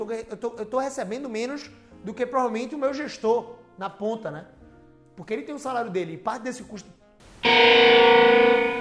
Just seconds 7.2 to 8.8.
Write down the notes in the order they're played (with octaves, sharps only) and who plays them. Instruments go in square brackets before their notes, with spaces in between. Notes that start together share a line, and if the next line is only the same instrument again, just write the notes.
[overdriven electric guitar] B3 A#4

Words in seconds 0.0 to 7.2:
Eu estou recebendo menos do que provavelmente o meu gestor na ponta, né? Porque ele tem o salário dele e parte desse custo,